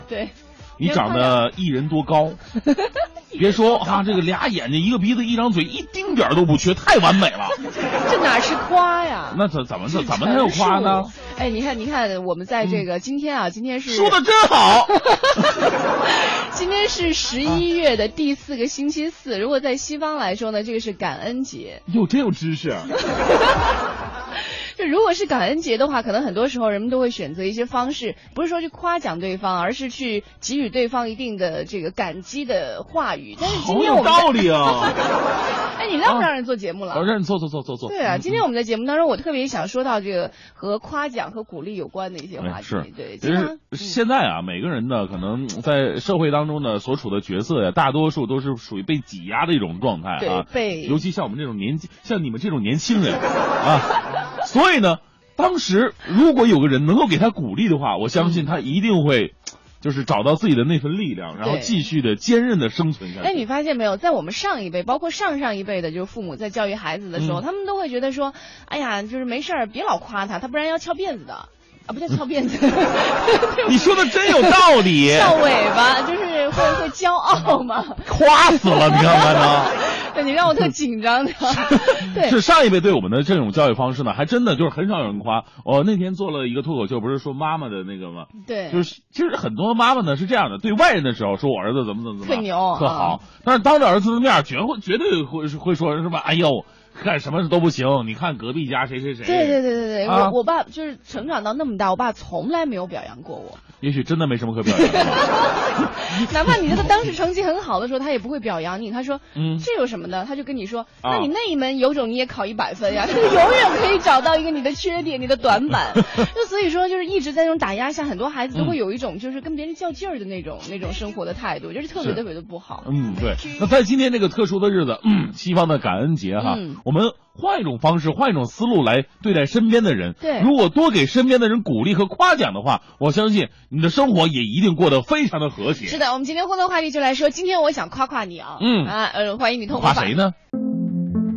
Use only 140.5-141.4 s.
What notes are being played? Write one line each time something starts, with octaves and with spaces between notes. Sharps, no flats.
A3 C4
F3
F3
F2 A3